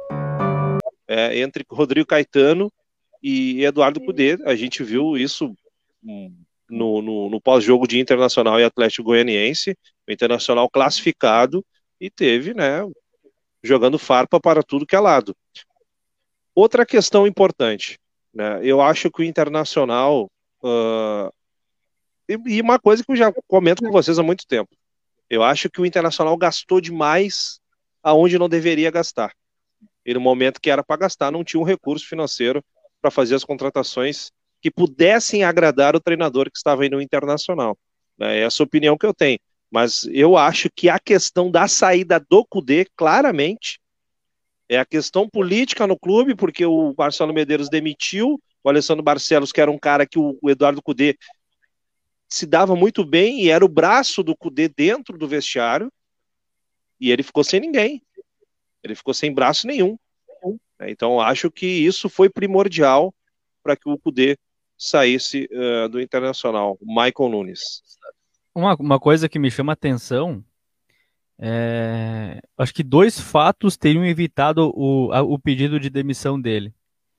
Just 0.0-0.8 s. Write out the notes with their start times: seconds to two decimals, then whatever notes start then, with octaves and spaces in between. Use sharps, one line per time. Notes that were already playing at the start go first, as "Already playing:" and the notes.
Already playing: C#5
0.10 D2 D3
0.39 G2 D3 D5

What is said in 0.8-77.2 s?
é, entre Rodrigo Caetano e Eduardo Cudê. A gente viu isso no, no, no pós-jogo de Internacional e Atlético Goianiense, o Internacional classificado e teve, né, jogando farpa para tudo que é lado. Outra questão importante, né, eu acho que o Internacional, uh, e, e uma coisa que eu já comento com vocês há muito tempo, eu acho que o Internacional gastou demais aonde não deveria gastar. E no momento que era para gastar, não tinha um recurso financeiro para fazer as contratações que pudessem agradar o treinador que estava aí no Internacional. É essa a opinião que eu tenho. Mas eu acho que a questão da saída do Cudê, claramente, é a questão política no clube, porque o Marcelo Medeiros demitiu o Alessandro Barcelos, que era um cara que o Eduardo Cudê se dava muito bem e era o braço do Cudê dentro do vestiário, e ele ficou sem ninguém. Ele ficou sem braço nenhum. Então, acho que isso foi primordial para que o Cudê saísse uh, do Internacional, Michael Nunes. Uma, uma coisa que me chama a atenção é, acho que dois fatos teriam evitado o, a, o pedido de demissão dele.